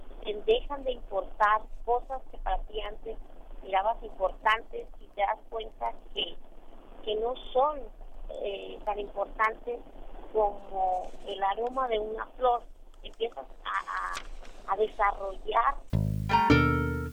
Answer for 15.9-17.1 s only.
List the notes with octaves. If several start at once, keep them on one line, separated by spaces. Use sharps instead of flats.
G#1
G3 A3 A#5
D#2 B2 D4 A4 A#4